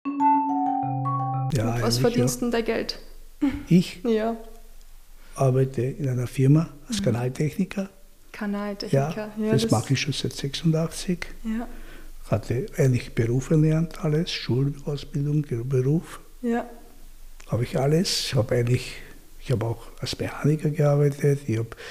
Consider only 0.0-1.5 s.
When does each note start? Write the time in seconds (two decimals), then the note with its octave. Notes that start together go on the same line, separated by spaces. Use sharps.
0.05 C#4
0.20 A5
0.34 C#4
0.49 F#5
0.66 G5
0.83 C3
1.05 C#6
1.20 G5
1.34 C3